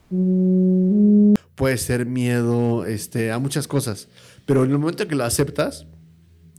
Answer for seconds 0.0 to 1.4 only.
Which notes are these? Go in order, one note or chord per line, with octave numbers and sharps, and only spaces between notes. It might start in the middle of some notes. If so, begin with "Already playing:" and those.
F#3
G#3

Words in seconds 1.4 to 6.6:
puede ser miedo este, a muchas cosas. Pero en el momento que lo aceptas,